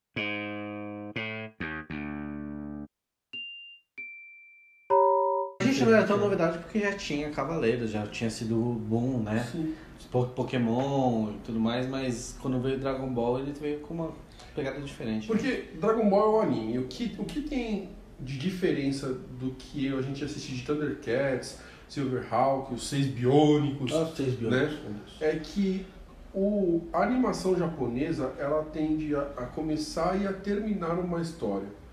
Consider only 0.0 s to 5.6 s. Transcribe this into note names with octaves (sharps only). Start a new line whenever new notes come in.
G#2
A2
D#2
D2
F7
D7
G4 C#5 A#5 B5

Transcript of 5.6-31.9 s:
gente não era tão diferente. novidade porque já tinha Cavaleiros, já tinha sido boom, né? Sim. Po- Pokémon e tudo mais, mas quando veio Dragon Ball ele veio com uma pegada diferente. Porque Dragon Ball é um anime. O que, o que tem de diferença do que a gente assiste de Thundercats, Silverhawk, os Seis Biônicos, Nossa, vocês viram Né? é que o, a animação japonesa ela tende a, a começar e a terminar uma história,